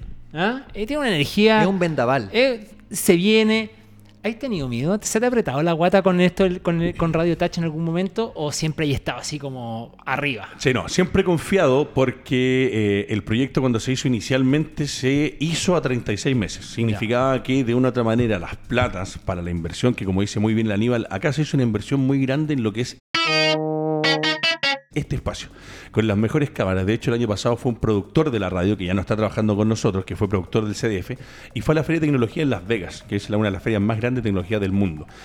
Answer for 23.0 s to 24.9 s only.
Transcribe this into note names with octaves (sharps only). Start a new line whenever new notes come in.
E4
D#3 D#4
C#4
D#4
E4
C#4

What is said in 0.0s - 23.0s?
¿ah? Eh, Tiene una energía. Es un vendaval. eh, se viene. ¿Has tenido miedo? ¿Se te ha apretado la guata con esto, con, el- con Radio Touch en algún momento? ¿O siempre hay estado así como arriba? Sí, no, siempre he confiado porque eh, el proyecto cuando se hizo inicialmente se hizo a 36 meses. Significaba que de una u otra manera las platas para la inversión, que como dice muy bien la Aníbal, acá se hizo una inversión muy grande en lo que es